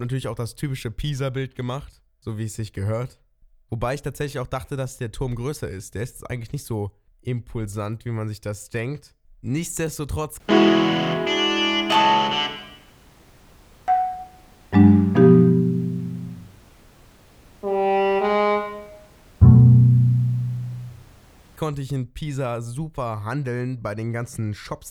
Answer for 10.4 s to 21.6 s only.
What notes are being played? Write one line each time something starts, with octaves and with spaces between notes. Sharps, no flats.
E2 C#3 G#3 E4 F#4
D4
C#2 F#3 D#5 A5 C#6
D3
F#5
G2 F#3 G#3 D4
B2 F3 B3 D#4 G4
G3
G#3
F#2 B2 F#3 A3